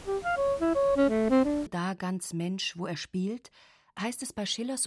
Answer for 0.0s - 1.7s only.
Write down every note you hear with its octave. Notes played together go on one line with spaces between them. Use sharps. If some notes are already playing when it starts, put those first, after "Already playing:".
G4
F5
C#5
E4
C#5
C#4
A3
C4
D4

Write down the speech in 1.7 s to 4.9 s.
da ganz Mensch, wo er spielt, heißt es bei Schillers